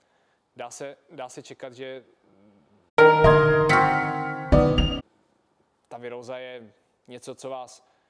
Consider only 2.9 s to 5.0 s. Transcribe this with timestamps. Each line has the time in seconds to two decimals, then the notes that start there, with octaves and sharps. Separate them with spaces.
2.98 D#3 A#4
3.24 D3 D#4 D#5 C6 G#6
3.69 C4 F#4 F6 B6 C#7
4.52 D3 B3 D#4 D5
4.78 C#4 F7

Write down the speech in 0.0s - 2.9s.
Dá, se, dá se čekat, že